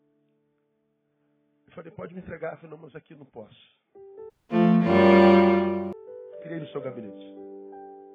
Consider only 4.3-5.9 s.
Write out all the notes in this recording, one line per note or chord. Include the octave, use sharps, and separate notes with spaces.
F3 A3
F#2 G3 F4